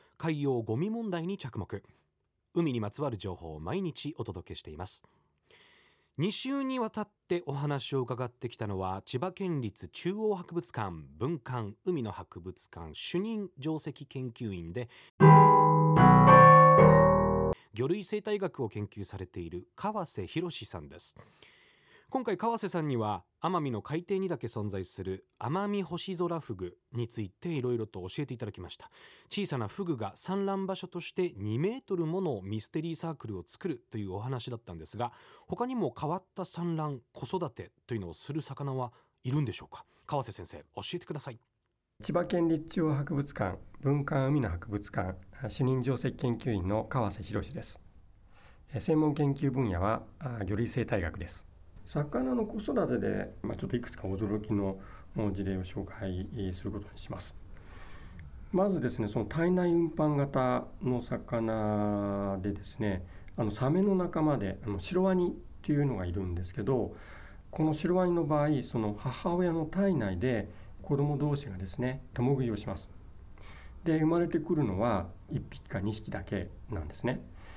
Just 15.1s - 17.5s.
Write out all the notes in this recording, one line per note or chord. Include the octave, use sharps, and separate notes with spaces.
D#3 G#3 G4 B4
G#3
B1 F#5
C5 D5 A5 C#6 G6
D#1 A#4 C#5 C6 A#6 C#7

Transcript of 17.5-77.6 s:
魚類生態学を研究されている川瀬博さんです。今回川瀬さんには奄美の海底にだけ存在する奄美星空フグについていろいろと教えていただきました。小さなフグが産卵場所として2メートルものミステリーサークルを作るというお話だったんですが 他にも変わった産卵子育てというのをする魚はいるんでしょうか？川瀬先生教えてください。千葉県立中央博物館文館海の博物館主任上席研究員の川瀬博です。専門研究分野は魚類生態学です。魚の子育てで、まあ、ちょっといくつか驚きの事例を紹介することにします。まずですねその体内運搬型の魚でですねあのサメの仲間であのシロワニっていうのがいるんですけどこのシロワニの場合その母親の体内で子供同士がですね共食いをします。で生まれてくるのは1匹か2匹だけなんですね。